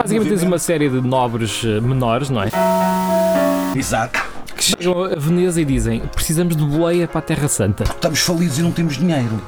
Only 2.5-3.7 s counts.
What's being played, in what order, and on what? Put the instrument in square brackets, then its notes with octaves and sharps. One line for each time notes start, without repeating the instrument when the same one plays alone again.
[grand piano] F#3 E5
F#3
E4
C#4 D5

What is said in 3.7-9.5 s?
Exato. Que chegam a Veneza e dizem precisamos de boleia para a Terra Santa. Estamos falidos e não temos dinheiro.